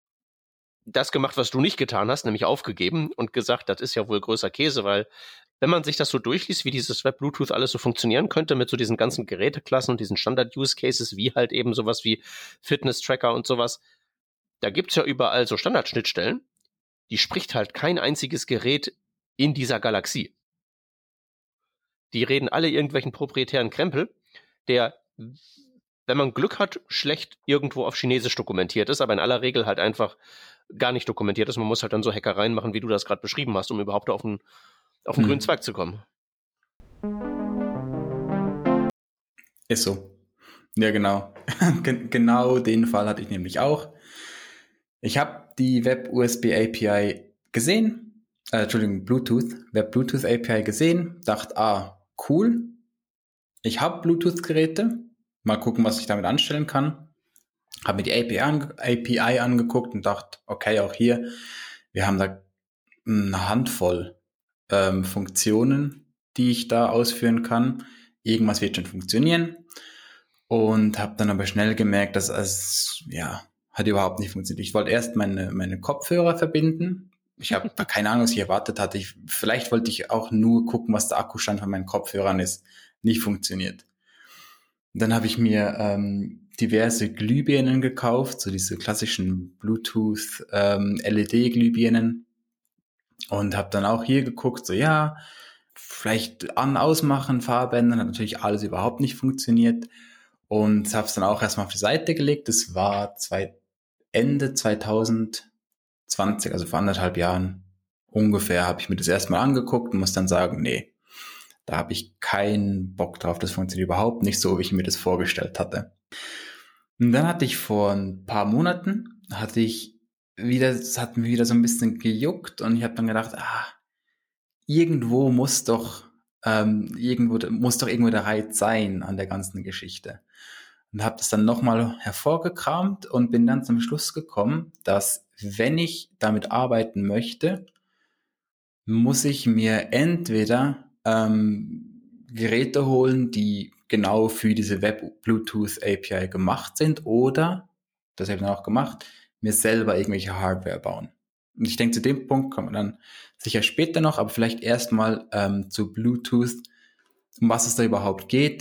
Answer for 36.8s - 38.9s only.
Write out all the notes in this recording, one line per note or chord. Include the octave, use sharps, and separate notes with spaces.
G#3
B3 D4
G#3
B3 D4
C3
D#3 G3
C3
D#3 G3
D3
F3 A3 C4 F4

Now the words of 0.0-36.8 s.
das gemacht, was du nicht getan hast, nämlich aufgegeben und gesagt, das ist ja wohl größer Käse, weil wenn man sich das so durchliest, wie dieses Web Bluetooth alles so funktionieren könnte mit so diesen ganzen Geräteklassen und diesen Standard-Use-Cases, wie halt eben sowas wie Fitness-Tracker und sowas, da gibt's ja überall so Standardschnittstellen. Die spricht halt kein einziges Gerät in dieser Galaxie. Die reden alle irgendwelchen proprietären Krempel, der wenn man Glück hat, schlecht irgendwo auf Chinesisch dokumentiert ist, aber in aller Regel halt einfach gar nicht dokumentiert ist. Man muss halt dann so Hackereien machen, wie du das gerade beschrieben hast, um überhaupt auf einen, auf einen hm. grünen Zweig zu kommen.